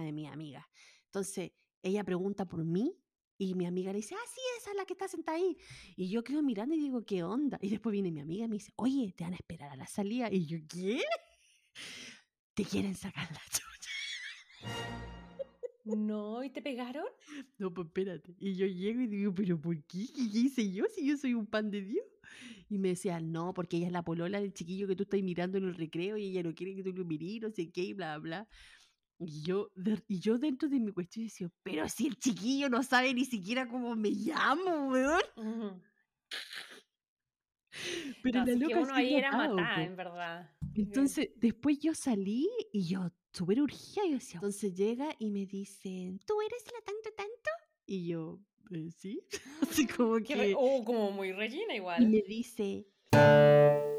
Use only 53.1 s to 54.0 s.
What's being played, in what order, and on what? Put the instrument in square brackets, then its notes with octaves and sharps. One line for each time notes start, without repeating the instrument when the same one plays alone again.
[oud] D3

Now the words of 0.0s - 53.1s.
de mis amigas. Entonces, ella pregunta por mí y mi amiga le dice, ah, sí, esa es la que está sentada ahí. Y yo quedo mirando y digo, ¿qué onda? Y después viene mi amiga y me dice, oye, te van a esperar a la salida. Y yo, ¿qué? Te quieren sacar la chucha. No, ¿y te pegaron? No, pues espérate. Y yo llego y digo, ¿pero por qué? ¿Qué hice yo si yo soy un pan de Dios? Y me decía, no, porque ella es la polola del chiquillo que tú estás mirando en el recreo y ella no quiere que tú lo mires, no sé qué, y bla, bla. Y yo, de- y yo dentro de mi cuestión decía, pero si el chiquillo no sabe ni siquiera cómo me llamo, weón. Pero No, la así que loca uno ahí era matada, en verdad. Entonces, después yo salí y yo súper urgida, yo decía, entonces llega y me dicen, ¿tú eres la tanto tanto? Y yo, "Eh, sí, así como Que oh, como muy Regina Y igual. me dice,